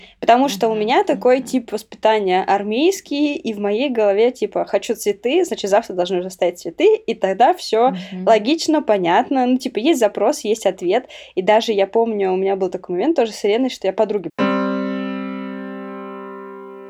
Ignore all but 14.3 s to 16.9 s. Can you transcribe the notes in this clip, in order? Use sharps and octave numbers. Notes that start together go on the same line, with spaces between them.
G3 C4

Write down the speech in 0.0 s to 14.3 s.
Потому что mm-hmm. у меня такой тип воспитания армейский, и в моей голове типа хочу цветы, значит завтра должны уже стоять цветы, и тогда все mm-hmm. логично, понятно. Ну, типа, есть запрос, есть ответ. И даже я помню, у меня был такой момент тоже с Еленой, что я подруге